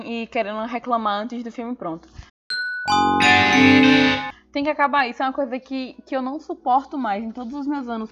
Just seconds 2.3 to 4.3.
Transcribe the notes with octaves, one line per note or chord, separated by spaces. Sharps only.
F#6
F#1 G#5 C6 D#6
G3 D4 F#5 A6 D#7
D3 C4 C#7
D4 C5